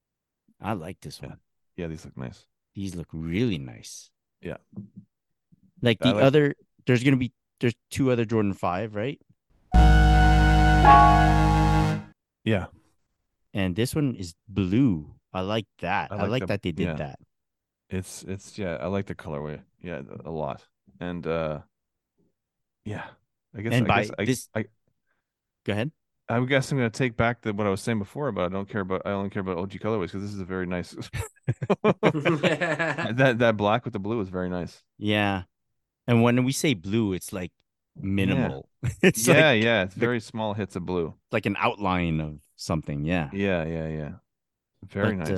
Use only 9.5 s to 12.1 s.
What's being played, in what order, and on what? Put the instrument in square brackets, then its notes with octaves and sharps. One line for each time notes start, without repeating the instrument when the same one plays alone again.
[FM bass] A#1 [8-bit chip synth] G#2 D#3 [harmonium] F#5
[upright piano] F5 G#5 C#6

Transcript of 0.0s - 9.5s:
I like this one. Yeah, these look nice. These look really nice. Yeah. Like the like- other, there's gonna be there's two other Jordan Five, right?